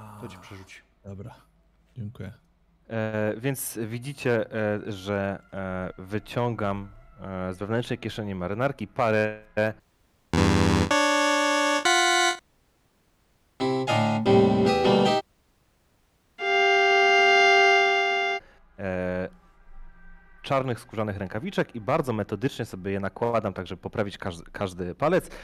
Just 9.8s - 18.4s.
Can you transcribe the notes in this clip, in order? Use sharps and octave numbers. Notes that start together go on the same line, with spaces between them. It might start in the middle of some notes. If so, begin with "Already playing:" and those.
E2 G2
D4 C#5
F4 F#5 B6
C3 E4
A2 D3 D4 D#5 F5 G#5
D#2 A2 C3 G3
E2 G4 E5 D#6
D2 B2 E3 G3 A3 A#3
D#4 G4 E5 G5
G4 F5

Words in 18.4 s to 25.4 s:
e, czarnych skórzanych rękawiczek i bardzo metodycznie sobie je nakładam, tak żeby poprawić każdy, każdy palec.